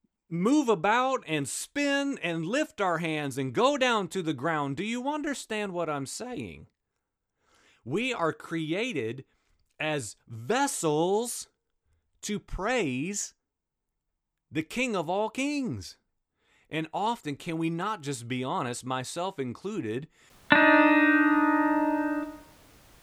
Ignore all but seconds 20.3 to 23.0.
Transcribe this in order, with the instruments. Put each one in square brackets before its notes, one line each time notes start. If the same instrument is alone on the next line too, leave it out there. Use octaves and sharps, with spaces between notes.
[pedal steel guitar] D4 D#4